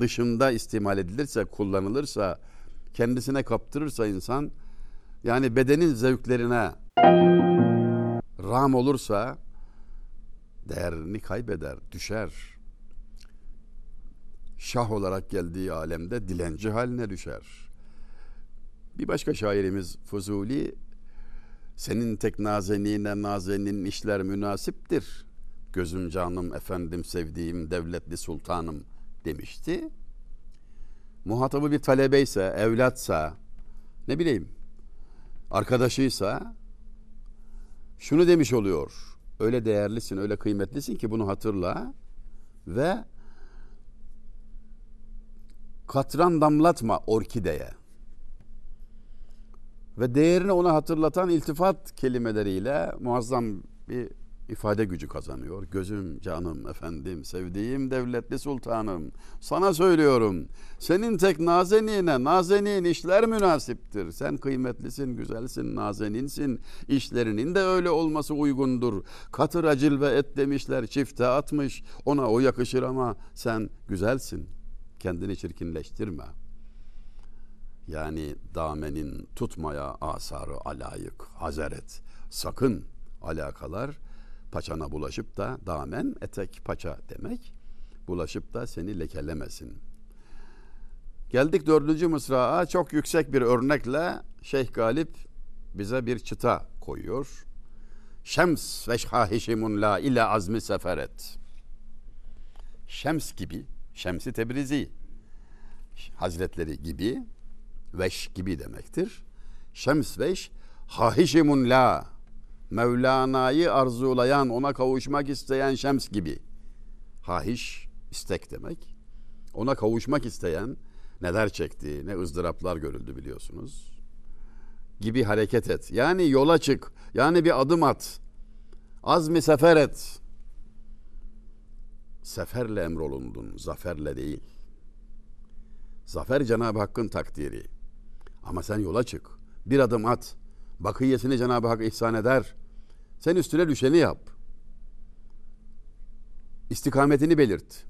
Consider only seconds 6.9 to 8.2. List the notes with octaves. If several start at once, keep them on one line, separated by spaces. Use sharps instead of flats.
F5
F3 D#5 G5
F3
F3
A#2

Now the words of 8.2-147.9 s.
ram olursa değerini kaybeder, düşer şah olarak geldiği alemde dilenci haline düşer. Bir başka şairimiz Fuzuli senin tek nazenine nazenin işler münasiptir. Gözüm canım efendim sevdiğim devletli sultanım demişti. Muhatabı bir talebeyse, evlatsa, ne bileyim, arkadaşıysa şunu demiş oluyor. Öyle değerlisin, öyle kıymetlisin ki bunu hatırla ve katran damlatma orkideye. Ve değerini ona hatırlatan iltifat kelimeleriyle muazzam bir ifade gücü kazanıyor. Gözüm, canım, efendim, sevdiğim devletli sultanım. Sana söylüyorum. Senin tek nazenine, nazenin işler münasiptir. Sen kıymetlisin, güzelsin, nazeninsin. İşlerinin de öyle olması uygundur. Katır acil ve et demişler, çifte atmış. Ona o yakışır ama sen güzelsin.'' kendini çirkinleştirme. Yani damenin tutmaya asarı alayık, hazeret. Sakın alakalar paçana bulaşıp da damen etek paça demek. Bulaşıp da seni lekelemesin. Geldik dördüncü mısrağa çok yüksek bir örnekle Şeyh Galip bize bir çıta koyuyor. Şems ve şahişimun la ile azmi seferet. Şems gibi Şemsi Tebrizi Hazretleri gibi veş gibi demektir. Şems veş hahişimun la Mevlana'yı arzulayan, ona kavuşmak isteyen şems gibi. Hahiş istek demek. Ona kavuşmak isteyen neler çekti, ne ızdıraplar görüldü biliyorsunuz. Gibi hareket et. Yani yola çık. Yani bir adım at. Azmi sefer et seferle emrolundun, zaferle değil. Zafer Cenab-ı Hakk'ın takdiri. Ama sen yola çık. Bir adım at. Bakiyesini Cenab-ı Hak ihsan eder. Sen üstüne düşeni yap. İstikametini belirt.